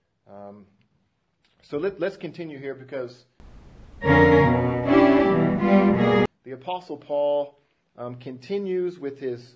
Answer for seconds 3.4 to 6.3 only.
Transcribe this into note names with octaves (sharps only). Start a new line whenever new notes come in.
F2 D3 C#4 A#4 F5
B2
C#4 D4 E4 G4
B2 E3 G3
G3 G#3 B3 F4
B2 G3 A#3 G#4